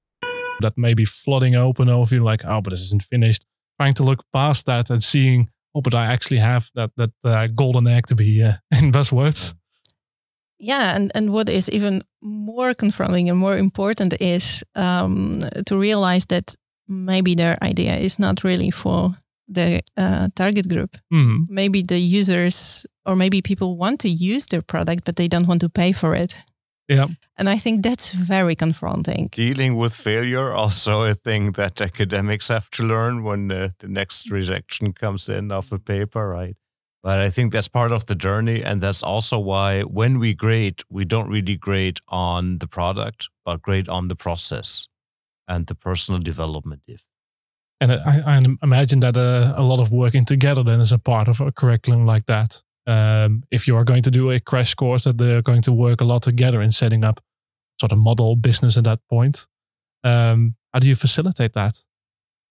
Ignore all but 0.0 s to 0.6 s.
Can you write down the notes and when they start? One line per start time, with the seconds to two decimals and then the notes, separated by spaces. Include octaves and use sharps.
0.23 B4